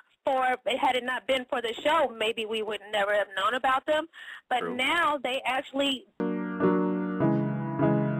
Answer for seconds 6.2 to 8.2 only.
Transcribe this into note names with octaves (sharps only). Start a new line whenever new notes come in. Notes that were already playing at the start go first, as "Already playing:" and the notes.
Already playing: F#3 A#3 D4
F#3 A#3 D4
C#3 E3 G#3
C#3 E3 G#3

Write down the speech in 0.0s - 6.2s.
for had it not been for the show, maybe we would never have known about them. But True. now they actually